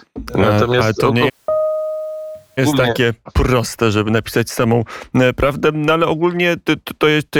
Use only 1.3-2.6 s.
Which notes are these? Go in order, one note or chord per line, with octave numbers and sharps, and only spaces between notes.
D#5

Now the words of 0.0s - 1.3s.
Natomiast ale to nie ogólnie...